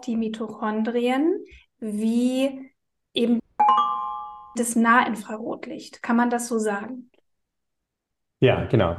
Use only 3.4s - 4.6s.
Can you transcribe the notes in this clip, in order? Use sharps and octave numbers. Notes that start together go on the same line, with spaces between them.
G#5
C6
D6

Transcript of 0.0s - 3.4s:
die Mitochondrien wie eben